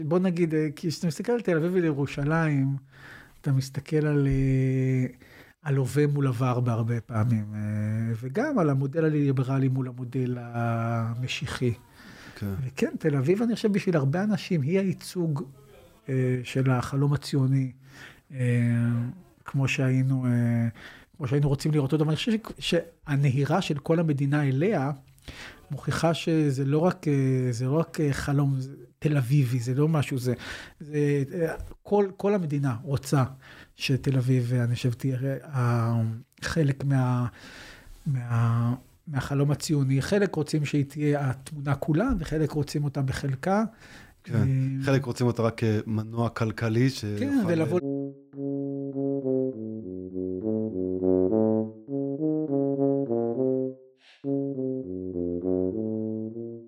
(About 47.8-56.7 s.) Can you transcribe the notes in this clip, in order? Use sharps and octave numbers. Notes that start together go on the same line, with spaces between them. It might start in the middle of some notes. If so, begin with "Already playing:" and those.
Already playing: C#3
C#3
C#3
C3
A2
F#2
F#2
A2
F#2
F#2
A2
C#3
D#3
C#3
C#3
A#2
C3
C#3
C3
F#2
F2
F#2
A2
A#2